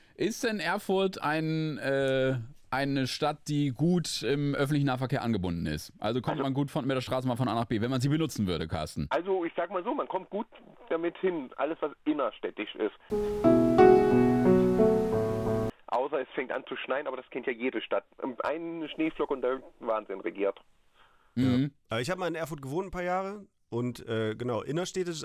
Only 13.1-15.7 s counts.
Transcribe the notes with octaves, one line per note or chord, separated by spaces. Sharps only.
G#3
B2 E4
G#3 F#4
B2
F#3
A3
A2
A2